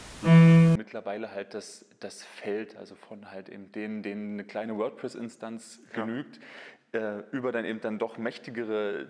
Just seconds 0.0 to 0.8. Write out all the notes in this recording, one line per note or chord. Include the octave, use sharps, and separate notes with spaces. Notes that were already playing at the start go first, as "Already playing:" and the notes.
E3